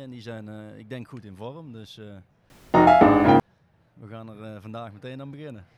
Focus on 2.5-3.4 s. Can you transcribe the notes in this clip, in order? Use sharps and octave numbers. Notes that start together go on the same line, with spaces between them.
F1 D#4 F#4 A#5
E5 F5 G#5
A1 G#2 D4 G#4
G#2 C#3 A#3 F4 A#4 G5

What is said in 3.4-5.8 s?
we gaan er vandaag meteen aan beginnen.